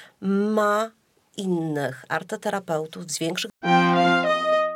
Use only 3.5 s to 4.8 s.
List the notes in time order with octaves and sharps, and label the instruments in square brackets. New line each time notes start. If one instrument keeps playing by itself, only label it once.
[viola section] F3 C4 G5
F5
D#5